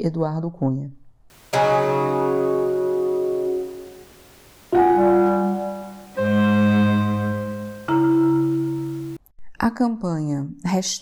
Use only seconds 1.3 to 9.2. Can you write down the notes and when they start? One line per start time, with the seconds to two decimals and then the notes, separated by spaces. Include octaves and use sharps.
1.53 C#3 F#3 D#4
4.72 F4 F#5 G#5
4.94 G3
6.18 G#2 C5
7.88 C#3 E4 A#5